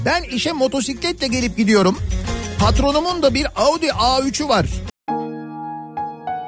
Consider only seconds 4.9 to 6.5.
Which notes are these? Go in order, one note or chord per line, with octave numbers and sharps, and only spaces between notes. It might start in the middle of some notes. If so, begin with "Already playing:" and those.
D#3 A#3 G#5
G#5
F#5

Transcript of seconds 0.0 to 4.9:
Ben işe motosikletle gelip gidiyorum. Patronumun da bir Audi A3'ü var.